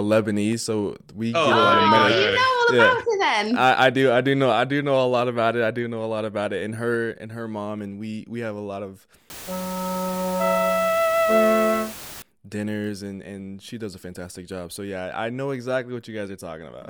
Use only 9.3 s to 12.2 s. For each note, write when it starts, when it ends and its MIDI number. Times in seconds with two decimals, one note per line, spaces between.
9.47 10.94 54
10.41 11.88 76
11.29 11.86 41
11.29 11.86 57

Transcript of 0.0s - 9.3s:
Lebanese, so we oh, get a lot of Med- you know all yeah. about it then. I, I, do. I do know. I do know a lot about it. I do know a lot about it. And her and her mom and we we have a lot of